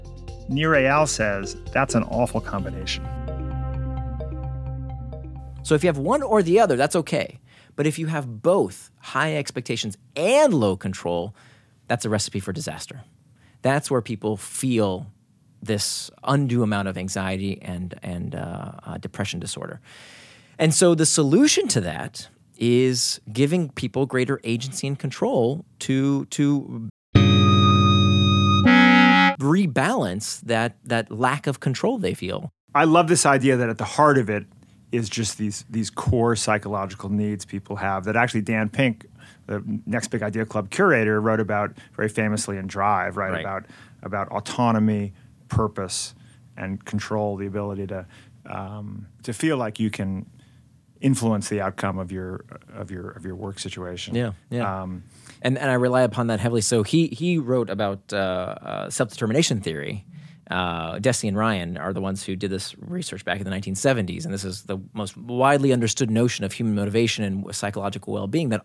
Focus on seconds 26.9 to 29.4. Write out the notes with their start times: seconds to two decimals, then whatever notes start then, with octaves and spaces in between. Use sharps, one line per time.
27.15 G2 A#2 C#3 D#6
28.65 F#3 B3 C#4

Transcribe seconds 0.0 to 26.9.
Nir Eyal says that's an awful combination. So if you have one or the other, that's okay. But if you have both high expectations and low control, that's a recipe for disaster. That's where people feel this undue amount of anxiety and and uh, uh, depression disorder. And so the solution to that is giving people greater agency and control to to